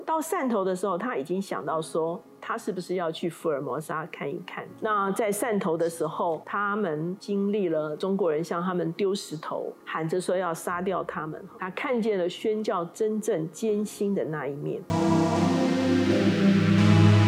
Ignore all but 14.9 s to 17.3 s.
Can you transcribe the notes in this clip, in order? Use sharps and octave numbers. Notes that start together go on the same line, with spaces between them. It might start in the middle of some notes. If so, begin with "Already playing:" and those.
Already playing: G2 E3 A#3 E4
G2 F3 C4
G#2 E3 G3
G#2 E3 G#3 E4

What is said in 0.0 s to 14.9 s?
到汕头的时候，他已经想到说。他是不是要去福尔摩沙看一看？那在汕头的时候，他们经历了中国人向他们丢石头，喊着说要杀掉他们。他看见了宣教真正艰辛的那一面。